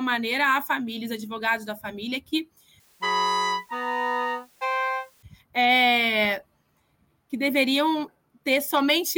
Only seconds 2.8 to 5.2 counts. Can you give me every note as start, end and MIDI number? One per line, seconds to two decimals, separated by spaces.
3.02 3.56 54
3.02 3.56 68
3.02 3.56 83
3.70 4.36 59
3.70 4.36 82
4.61 5.00 72
4.61 5.00 79